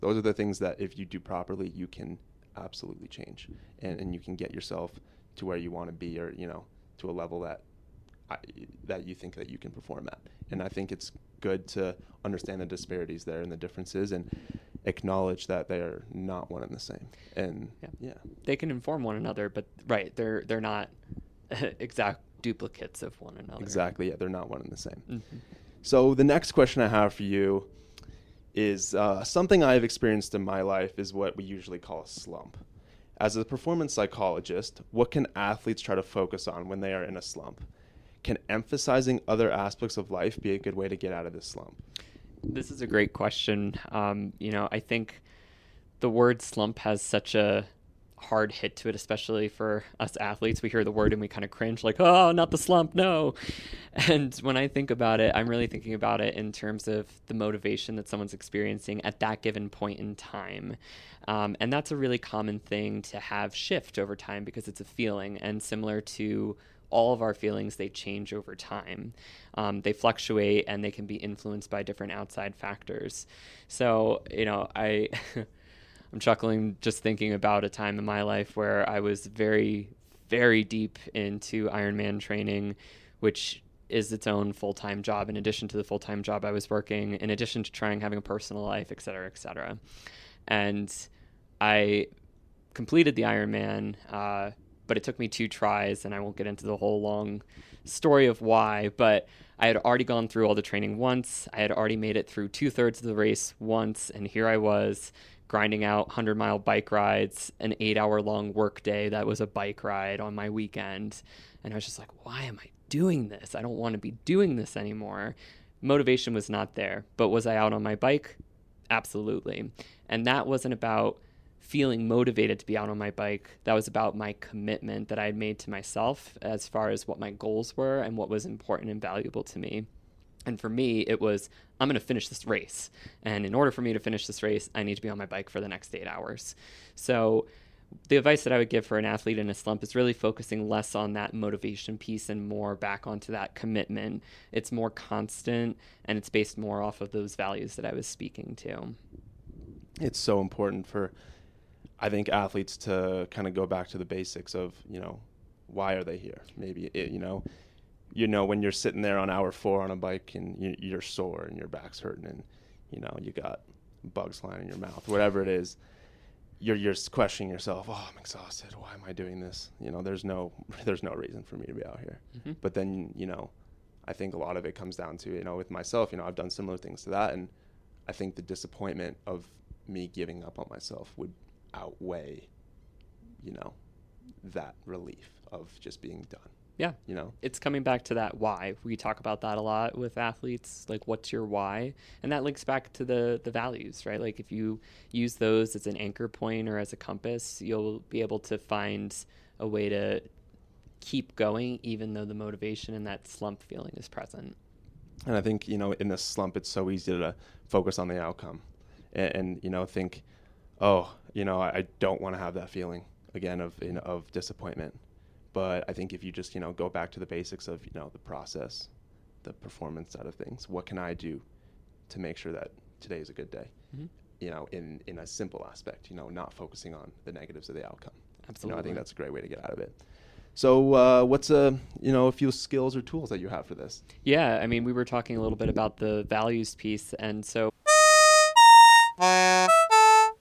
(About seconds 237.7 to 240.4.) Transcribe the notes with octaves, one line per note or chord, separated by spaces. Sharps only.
D#5
A#5
F#3
E5
A4